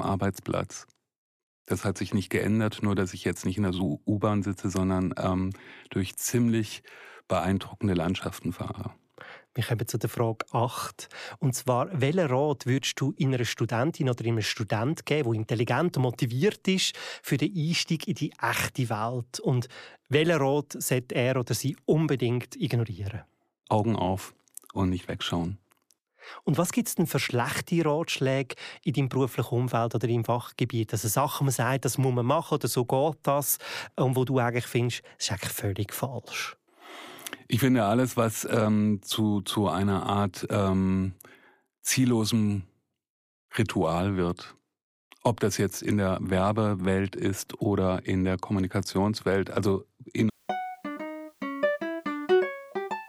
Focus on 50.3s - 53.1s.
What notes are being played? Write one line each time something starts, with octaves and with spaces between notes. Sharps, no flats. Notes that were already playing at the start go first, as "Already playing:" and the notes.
F#5
D4
D#4
C#4
D5
E4
D4
F#4
C#5
G4
A5